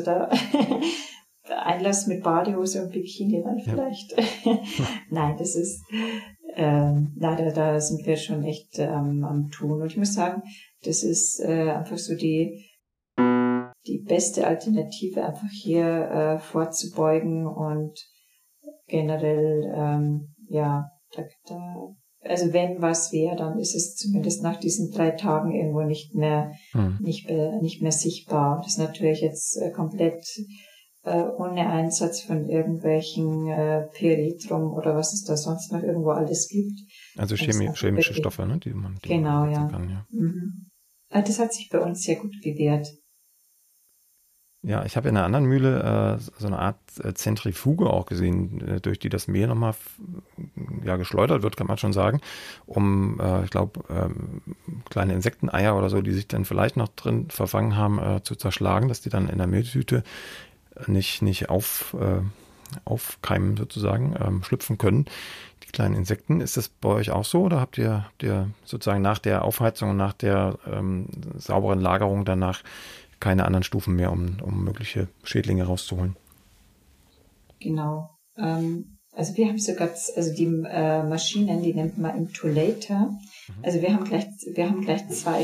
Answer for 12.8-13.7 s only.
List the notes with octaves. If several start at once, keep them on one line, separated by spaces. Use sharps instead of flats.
B2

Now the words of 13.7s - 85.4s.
die beste Alternative, einfach hier äh, vorzubeugen und generell, ähm, ja, da, da, also wenn was wäre, dann ist es zumindest nach diesen drei Tagen irgendwo nicht mehr, hm. nicht, äh, nicht mehr sichtbar. Das ist natürlich jetzt äh, komplett äh, ohne Einsatz von irgendwelchen äh, Peritrum oder was es da sonst noch irgendwo alles gibt. Also Chemie, chemische Stoffe, ne, die man die genau man ja. Kann, ja. Mhm. Äh, das hat sich bei uns sehr gut bewährt. Ja, ich habe in einer anderen Mühle äh, so eine Art äh, Zentrifuge auch gesehen, äh, durch die das Mehl nochmal ja, geschleudert wird, kann man schon sagen, um, äh, ich glaube, ähm, kleine Insekteneier oder so, die sich dann vielleicht noch drin verfangen haben, äh, zu zerschlagen, dass die dann in der Mehltüte nicht, nicht auf, äh, aufkeimen sozusagen, ähm, schlüpfen können. Kleinen Insekten, ist das bei euch auch so oder habt ihr, habt ihr sozusagen nach der Aufheizung und nach der ähm, sauberen Lagerung danach keine anderen Stufen mehr, um, um mögliche Schädlinge rauszuholen. Genau. Ähm, also wir haben sogar, also die äh, Maschinen, die nennt man Intulator. Mhm. Also wir haben gleich, wir haben gleich zwei